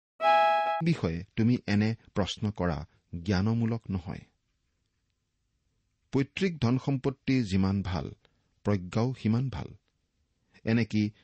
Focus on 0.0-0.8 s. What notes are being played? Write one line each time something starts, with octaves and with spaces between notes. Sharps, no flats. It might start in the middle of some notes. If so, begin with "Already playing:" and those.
E5 G#5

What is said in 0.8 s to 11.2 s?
বিষয়ে তুমি এনে প্ৰশ্ন কৰা জ্ঞানমূলক নহয়। পৈতৃক ধন সম্পত্তি যিমান ভাল প্ৰজ্ঞাও সিমান ভাল। এনেকি